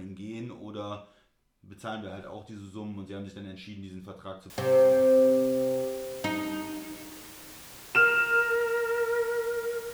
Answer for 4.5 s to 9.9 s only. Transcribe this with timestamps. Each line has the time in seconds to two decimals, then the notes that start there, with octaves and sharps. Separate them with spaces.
4.58 C3
6.24 D#4
7.95 A#4 F6 E7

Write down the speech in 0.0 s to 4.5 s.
wir ihn gehen oder bezahlen wir halt auch diese Summen und sie haben sich dann entschieden, diesen Vertrag zu